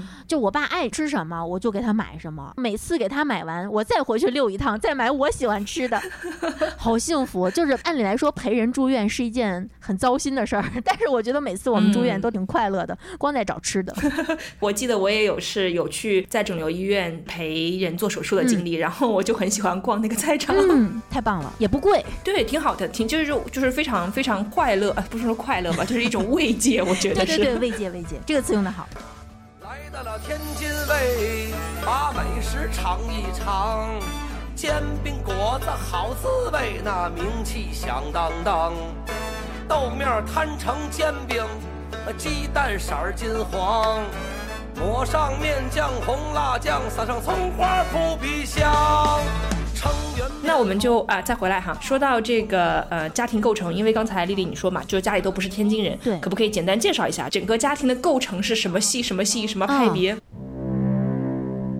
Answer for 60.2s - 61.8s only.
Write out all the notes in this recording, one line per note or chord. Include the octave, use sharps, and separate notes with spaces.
C2